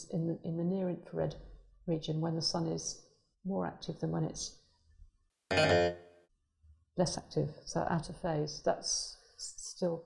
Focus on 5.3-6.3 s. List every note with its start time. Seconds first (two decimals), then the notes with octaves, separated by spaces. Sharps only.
5.51 F#2
5.57 D#3
5.63 F#2
5.70 F2